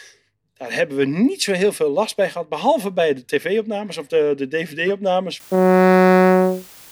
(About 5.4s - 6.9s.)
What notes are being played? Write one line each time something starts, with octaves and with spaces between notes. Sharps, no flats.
F#3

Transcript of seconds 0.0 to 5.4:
Daar hebben we niet zo heel veel last bij gehad. Behalve bij de tv-opnames of de, de dvd-opnames.